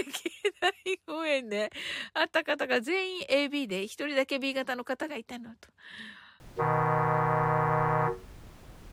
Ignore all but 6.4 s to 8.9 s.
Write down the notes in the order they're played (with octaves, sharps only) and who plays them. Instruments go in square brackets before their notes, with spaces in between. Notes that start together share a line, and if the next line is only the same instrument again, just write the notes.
[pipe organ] B2 D#3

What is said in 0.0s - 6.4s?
歴代 5円で、あった方が全員 AB で、一人だけ B 型の方がいたのと。